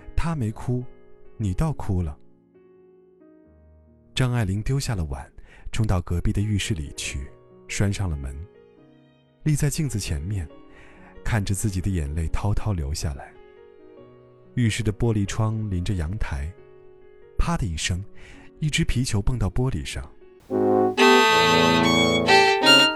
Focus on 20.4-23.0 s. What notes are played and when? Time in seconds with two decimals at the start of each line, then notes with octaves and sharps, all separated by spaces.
20.51 G#2 C4 F#4
20.97 A3 B3 G4 D#6
21.31 E2 A2
21.84 C#6
22.27 G4 A4
22.62 C#3 C4 C#4 D#4 F6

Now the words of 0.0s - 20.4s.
他没哭，你倒哭了。”张爱玲丢下了碗，冲到隔壁的浴室里去，拴上了门，立在镜子前面，看着自己的眼泪滔滔流下来。浴室的玻璃窗临着阳台，啪的一声，一只皮球蹦到玻璃上，